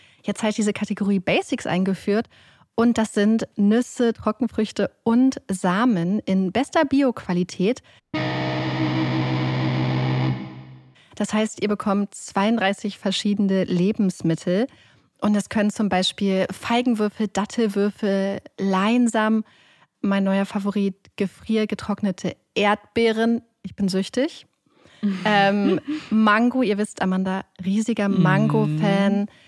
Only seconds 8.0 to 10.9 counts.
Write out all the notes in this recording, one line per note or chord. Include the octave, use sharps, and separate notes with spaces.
C2 D#4